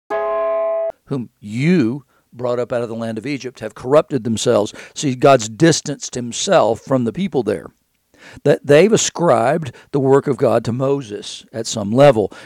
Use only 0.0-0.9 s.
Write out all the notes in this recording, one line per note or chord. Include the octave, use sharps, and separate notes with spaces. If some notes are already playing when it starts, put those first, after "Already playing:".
G#4 C5 C#5 E5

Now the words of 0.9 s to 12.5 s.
whom you brought up out of the land of Egypt, have corrupted themselves. See, God's distanced himself from the people there that they've ascribed the work of God to Moses at some level.